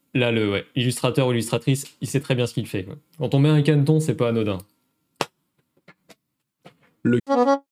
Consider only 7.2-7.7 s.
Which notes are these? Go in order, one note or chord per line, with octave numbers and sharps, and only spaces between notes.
C#4
B3
C#4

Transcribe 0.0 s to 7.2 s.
Là, le ouais, illustrateur ou illustratrice, il sait très bien ce qu'il fait. quoi. Quand on met un caneton, c'est pas anodin. Le